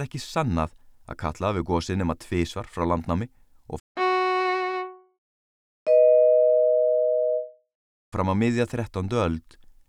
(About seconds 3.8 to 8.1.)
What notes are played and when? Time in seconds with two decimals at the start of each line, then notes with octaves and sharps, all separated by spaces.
3.98 F#4
5.87 B4 D#5